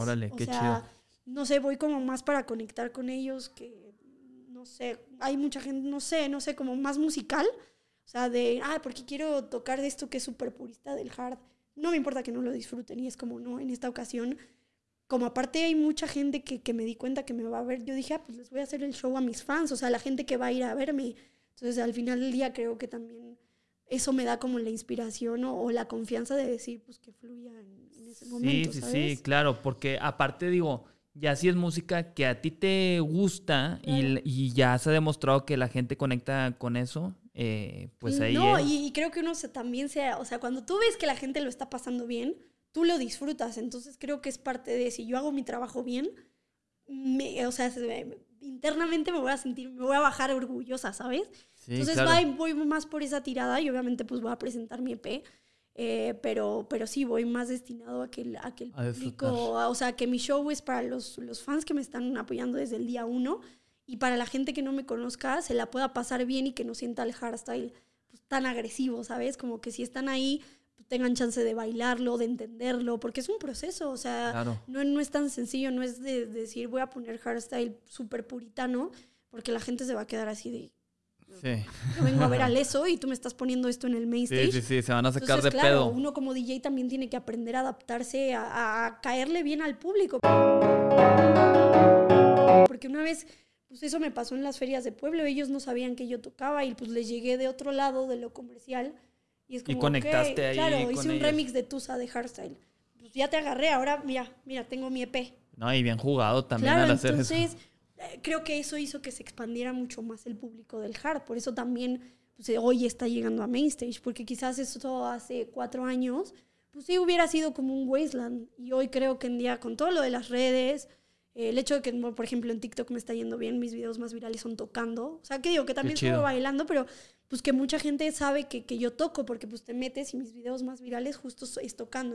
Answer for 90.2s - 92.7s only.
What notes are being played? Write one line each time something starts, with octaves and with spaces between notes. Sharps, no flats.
A2 G#3 C#4 E4
C#3 G#3
C#4
G#2 D#3 G#3 B3 D#4
C#4 E4
C#3 G#3 D#4 F#4
C#4 E4
A2 F#3 A3 B3 D#4
B2 A3 C#4
C#4
F#3 A3 B3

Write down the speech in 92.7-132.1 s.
porque una vez, pues eso me pasó en las ferias de pueblo, ellos no sabían que yo tocaba y pues les llegué de otro lado de lo comercial. Y, es Y como, conectaste ok, ahí Claro, con hice un remix de Tusa de Hardstyle. Pues ya te agarré, ahora mira, mira, tengo mi EP. No, y bien jugado también claro, al hacer eso. entonces eh, creo que eso hizo que se expandiera mucho más el público del hard. Por eso también pues, hoy está llegando a Mainstage, porque quizás eso hace cuatro años, pues sí hubiera sido como un wasteland. Y hoy creo que en día, con todo lo de las redes, el hecho de que, por ejemplo, en TikTok me está yendo bien, mis videos más virales son tocando. O sea, que digo que también estuvo bailando, pero pues que mucha gente sabe que, que yo toco, porque pues te metes y mis videos más virales justo es tocando.